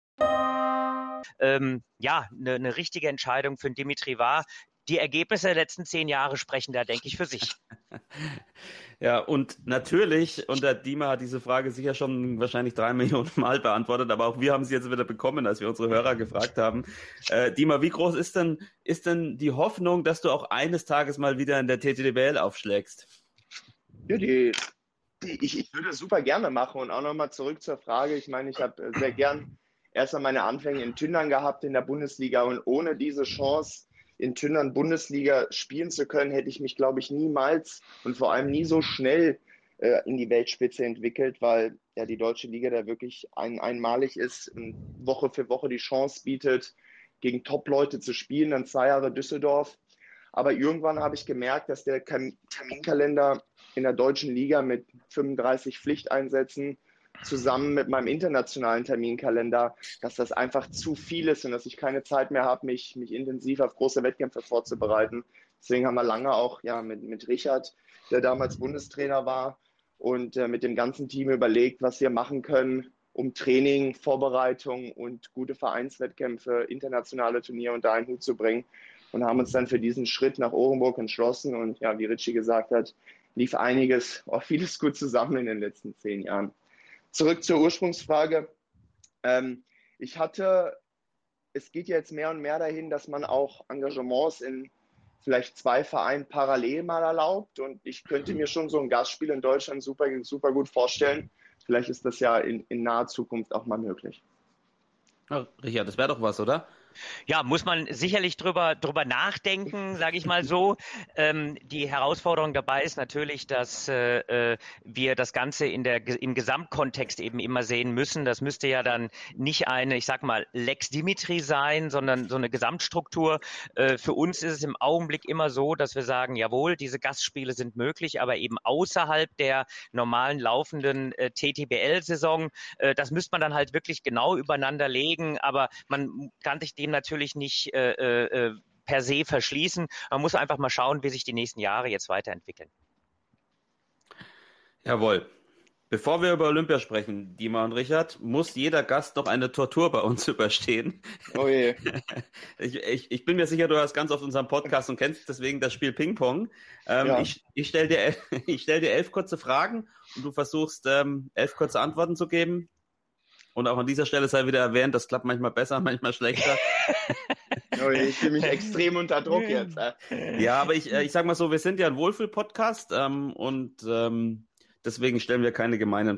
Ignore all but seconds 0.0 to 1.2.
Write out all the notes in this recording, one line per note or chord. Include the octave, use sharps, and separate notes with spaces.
C4 D#5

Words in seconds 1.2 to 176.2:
ähm, ja, eine, eine richtige Entscheidung für Dimitri war die Ergebnisse der letzten zehn Jahre sprechen da, denke ich, für sich. ja, und natürlich, und der Dima hat diese Frage sicher schon wahrscheinlich drei Millionen Mal beantwortet, aber auch wir haben sie jetzt wieder bekommen, als wir unsere Hörer gefragt haben. Äh, Dima, wie groß ist denn, ist denn die Hoffnung, dass du auch eines Tages mal wieder in der TTDBL aufschlägst? Ja, die, die ich, ich würde super gerne machen und auch nochmal zurück zur Frage. Ich meine, ich habe sehr gern erst einmal meine Anfänge in Tündern gehabt in der Bundesliga und ohne diese Chance in Tündern Bundesliga spielen zu können, hätte ich mich, glaube ich, niemals und vor allem nie so schnell äh, in die Weltspitze entwickelt, weil ja die deutsche Liga da wirklich ein, einmalig ist Woche für Woche die Chance bietet, gegen Top-Leute zu spielen, dann zwei Jahre Düsseldorf. Aber irgendwann habe ich gemerkt, dass der Terminkalender in der deutschen Liga mit 35 Pflichteinsätzen zusammen mit meinem internationalen Terminkalender, dass das einfach zu viel ist und dass ich keine Zeit mehr habe, mich, mich intensiv auf große Wettkämpfe vorzubereiten. Deswegen haben wir lange auch ja, mit, mit Richard, der damals Bundestrainer war, und äh, mit dem ganzen Team überlegt, was wir machen können, um Training, Vorbereitung und gute Vereinswettkämpfe, internationale Turniere unter einen Hut zu bringen. und haben uns dann für diesen Schritt nach Orenburg entschlossen. Und ja, wie Richie gesagt hat, lief einiges, auch vieles gut zusammen in den letzten zehn Jahren. Zurück zur Ursprungsfrage. Ähm, ich hatte, es geht ja jetzt mehr und mehr dahin, dass man auch Engagements in vielleicht zwei Vereinen parallel mal erlaubt. Und ich könnte mir schon so ein Gastspiel in Deutschland super, super gut vorstellen. Vielleicht ist das ja in, in naher Zukunft auch mal möglich. Ja, Richard, das wäre doch was, oder? Ja, muss man sicherlich drüber, drüber nachdenken, sage ich mal so. Ähm, die Herausforderung dabei ist natürlich, dass äh, äh, wir das Ganze in der, im Gesamtkontext eben immer sehen müssen. Das müsste ja dann nicht eine, ich sag mal, Lex Dimitri sein, sondern so eine Gesamtstruktur. Äh, für uns ist es im Augenblick immer so, dass wir sagen, jawohl, diese Gastspiele sind möglich, aber eben außerhalb der normalen laufenden äh, TTBL-Saison. Äh, das müsste man dann halt wirklich genau übereinander legen, aber man kann sich dem natürlich nicht äh, äh, per se verschließen. Man muss einfach mal schauen, wie sich die nächsten Jahre jetzt weiterentwickeln. Jawohl. Bevor wir über Olympia sprechen, Dima und Richard, muss jeder Gast noch eine Tortur bei uns überstehen. Oh je. Ich, ich, ich bin mir sicher, du hast ganz oft unseren Podcast und kennst deswegen das Spiel Ping-Pong. Ähm, Ja. Ich, ich stelle dir, ich stell dir elf kurze Fragen und du versuchst ähm, elf kurze Antworten zu geben. Und auch an dieser Stelle sei wieder erwähnt, das klappt manchmal besser, manchmal schlechter. Oh. Ich fühle mich extrem unter Druck jetzt. Äh. Ja, aber ich, äh, ich sag mal so, wir sind ja ein Wohlfühl-Podcast ähm, und ähm, deswegen stellen wir keine gemeinen